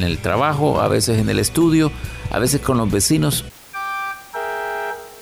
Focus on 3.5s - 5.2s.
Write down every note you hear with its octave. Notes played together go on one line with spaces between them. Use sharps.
G5 D6
G#4 A#4 E5 G5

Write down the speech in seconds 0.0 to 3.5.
el trabajo, a veces en el estudio, a veces con los vecinos,